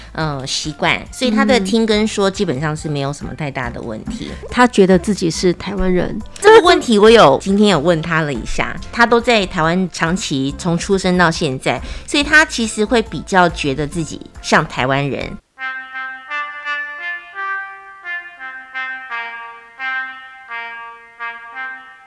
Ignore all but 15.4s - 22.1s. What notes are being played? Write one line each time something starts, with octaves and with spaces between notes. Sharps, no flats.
C4
C4
D4
D4
F4
G4
F4
C4
C4
A#3
C4
A#3
A#3
C4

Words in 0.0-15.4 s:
嗯习惯。所以他的听跟说基本上是没有什么太大的问题。他觉得自己是台湾人，这个问题我有今天有问他了一下，他都在台湾长期从出生到现在，所以他其实会比较觉得自己像台湾人。